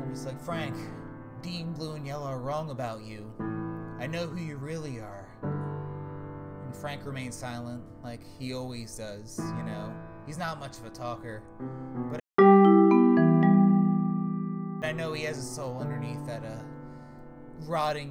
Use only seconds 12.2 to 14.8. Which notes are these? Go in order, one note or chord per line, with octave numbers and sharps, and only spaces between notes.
G3 G4
E4
B3
E3
G3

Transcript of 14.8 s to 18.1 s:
I know he has a soul underneath that uh, rotting